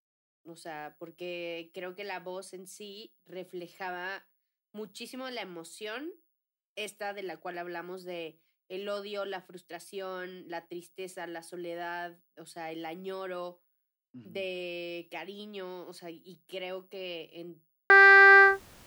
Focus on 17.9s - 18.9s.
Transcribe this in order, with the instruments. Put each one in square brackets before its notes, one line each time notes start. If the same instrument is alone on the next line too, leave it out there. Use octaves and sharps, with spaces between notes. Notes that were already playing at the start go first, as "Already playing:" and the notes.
Already playing: [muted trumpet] G4